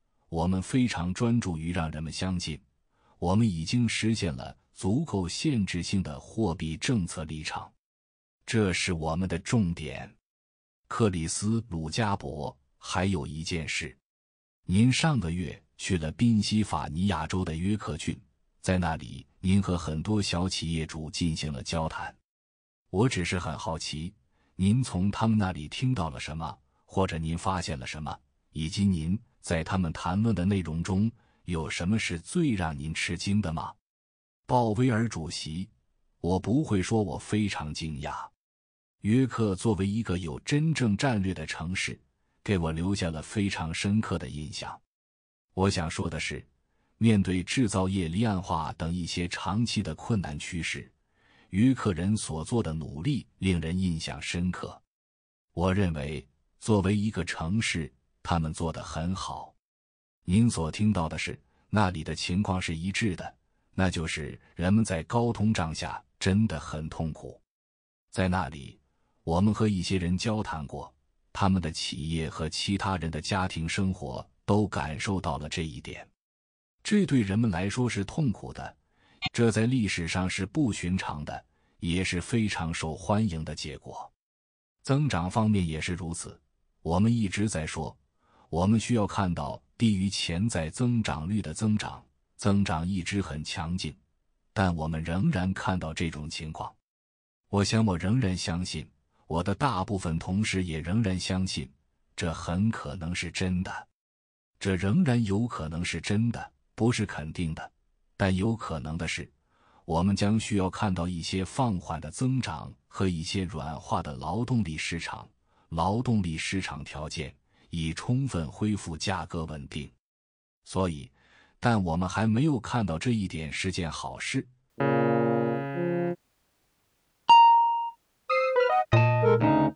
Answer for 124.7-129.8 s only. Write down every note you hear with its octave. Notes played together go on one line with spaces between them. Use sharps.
A#2 C#3
F3
A#5
C5 D#6 E6 C7
B4 F6
D#5 F#5
A#2 D#5 A5
G#3 A4 A#4
D2 C#3 D#4